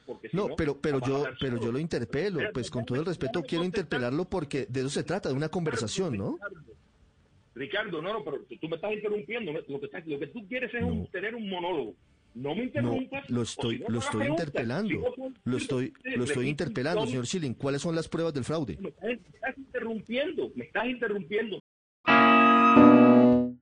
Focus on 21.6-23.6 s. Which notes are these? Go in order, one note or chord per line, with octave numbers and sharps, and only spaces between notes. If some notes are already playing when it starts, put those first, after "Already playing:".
A#3 C#4 E4 D#6
B2 D4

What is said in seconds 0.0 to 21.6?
Porque no, pero pero yo pero yo lo interpelo, pues con todo el respeto quiero interpelarlo porque de eso se trata, de una conversación, ¿no? Ricardo, no, no, pero tú me estás interrumpiendo, lo que, lo que tú quieres es tener un monólogo. No me interrumpas. lo estoy, lo estoy interpelando. lo estoy, lo estoy interpelando, señor Schilling. ¿Cuáles son las pruebas del fraude? Me estás, interrumpiendo, me estás interrumpiendo.